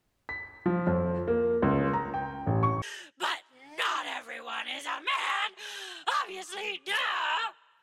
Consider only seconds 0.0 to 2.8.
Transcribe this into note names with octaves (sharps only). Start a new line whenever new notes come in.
B6
F3
F2
A#3
C#2
A#5
G5
A1
C#6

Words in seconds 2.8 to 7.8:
But not everyone is a man. Obviously, duh.